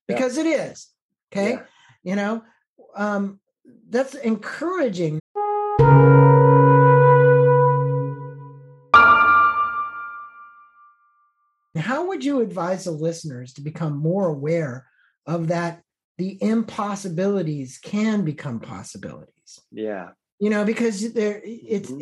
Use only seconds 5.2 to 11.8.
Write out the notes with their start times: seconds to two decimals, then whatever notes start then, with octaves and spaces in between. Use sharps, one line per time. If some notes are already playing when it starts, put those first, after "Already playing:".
5.36 G#4
5.79 C#3 A#4 B4
8.94 D6 F6